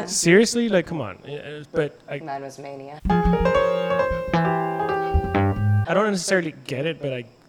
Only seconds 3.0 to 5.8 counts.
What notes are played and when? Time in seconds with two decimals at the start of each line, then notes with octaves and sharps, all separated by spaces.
3.05 G3
3.10 F3 G#4
3.25 F3
3.33 A#4
3.40 F3
3.45 C5
3.55 F3 C#5
3.90 C#5
3.99 C5
4.10 E3
4.28 C#3
4.33 E3
4.45 G4
4.79 G#4
4.89 G4
5.14 E2
5.24 F2
5.34 G2
5.56 G#2